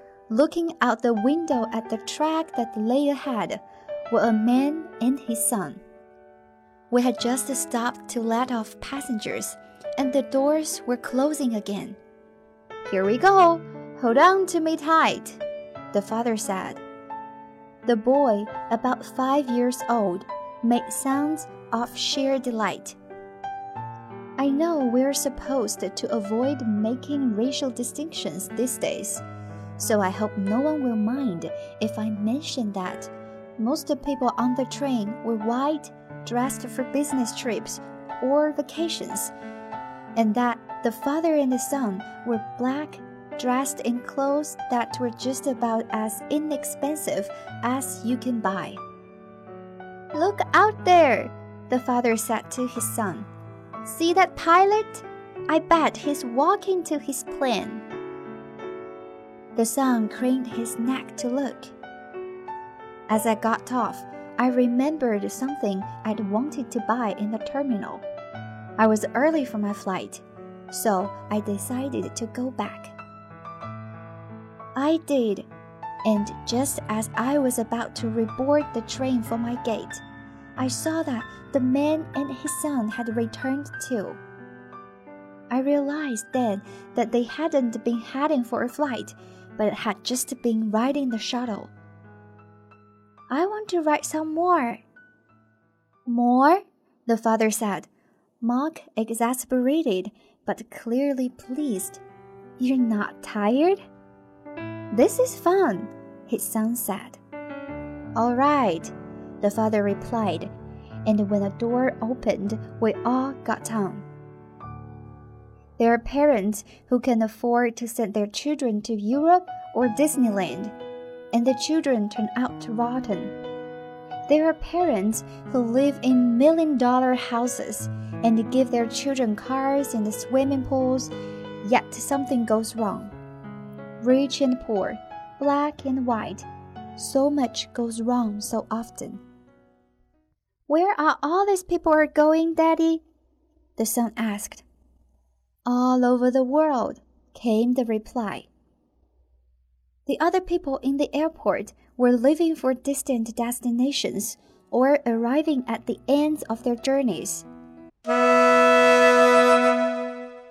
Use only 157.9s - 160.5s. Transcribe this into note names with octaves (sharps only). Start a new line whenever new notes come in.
B3 E5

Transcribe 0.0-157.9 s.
Looking out the window at the track that lay ahead were a man and his son. We had just stopped to let off passengers, and the doors were closing again. Here we go! Hold on to me tight, the father said. The boy, about five years old, made sounds of sheer delight. I know we're supposed to avoid making racial distinctions these days so I hope no one will mind if I mention that most of people on the train were white, dressed for business trips or vacations, and that the father and the son were black, dressed in clothes that were just about as inexpensive as you can buy. Look out there, the father said to his son. See that pilot? I bet he's walking to his plane. The son craned his neck to look. As I got off, I remembered something I'd wanted to buy in the terminal. I was early for my flight, so I decided to go back. I did, and just as I was about to reboard the train for my gate, I saw that the man and his son had returned too. I realized then that they hadn't been heading for a flight, but had just been riding the shuttle. I want to ride some more. More? The father said, mock exasperated, but clearly pleased. You're not tired? This is fun, his son said. All right, the father replied, and when the door opened, we all got on. There are parents who can afford to send their children to Europe or Disneyland, and the children turn out rotten. There are parents who live in million dollar houses and give their children cars and swimming pools, yet something goes wrong. Rich and poor, black and white, so much goes wrong so often. Where are all these people going, Daddy? The son asked. All over the world, came the reply. The other people in the airport were leaving for distant destinations or arriving at the ends of their journeys.